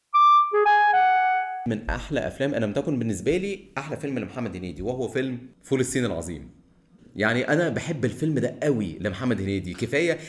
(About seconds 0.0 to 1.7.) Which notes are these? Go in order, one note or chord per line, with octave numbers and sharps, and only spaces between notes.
D6
G#4
G#5
F#5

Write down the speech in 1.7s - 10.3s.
من أحلى أفلام أنا لم تكن بالنسبة لي أحلى فيلم لمحمد هنيدي وهو فيلم فول الصين العظيم. يعني أنا بحب الفيلم ده قوي لمحمد هنيدي كفاية